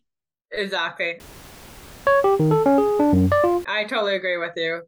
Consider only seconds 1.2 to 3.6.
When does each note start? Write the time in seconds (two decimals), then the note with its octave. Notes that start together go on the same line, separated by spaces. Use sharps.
2.07 C#5
2.24 G4
2.40 D#3
2.51 A4
2.66 C#4
2.78 G#4
3.00 D4
3.13 F#2
3.32 D5
3.44 F4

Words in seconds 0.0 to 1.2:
Exactly.